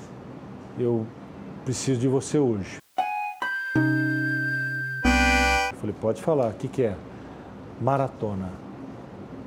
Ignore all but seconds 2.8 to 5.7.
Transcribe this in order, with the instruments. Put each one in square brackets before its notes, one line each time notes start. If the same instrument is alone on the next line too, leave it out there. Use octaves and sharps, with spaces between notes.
[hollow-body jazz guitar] F#5 [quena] G#5
[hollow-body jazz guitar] B5 [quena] G6
[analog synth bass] C3 [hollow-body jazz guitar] C#4 D#4
[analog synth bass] C2 [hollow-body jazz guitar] B3 C4 [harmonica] D4 B4 G5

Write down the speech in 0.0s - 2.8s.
eu preciso de você hoje.